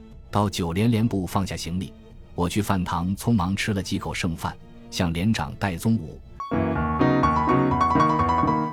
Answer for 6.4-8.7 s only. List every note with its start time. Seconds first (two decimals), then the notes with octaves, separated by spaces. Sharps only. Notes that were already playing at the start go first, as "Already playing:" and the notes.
Already playing: C#6
6.51 F#2 E3 A#3
6.75 D#2
6.99 C#3 F#3 B3 D#4
7.23 D#2 C#6
7.36 B5
7.47 C#3 F#3 B3 D#4 C#6
7.71 E2 B5
7.81 C#6
7.90 B5
7.95 D#3 A#3 C#6
8.09 B5
8.19 E2 C#6
8.29 B5
8.38 C#6
8.43 D#3 A#3 B5